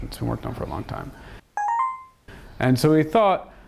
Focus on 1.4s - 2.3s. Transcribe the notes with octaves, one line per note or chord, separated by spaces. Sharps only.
G#5
A#5
C6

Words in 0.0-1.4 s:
It's been worked on for a long time,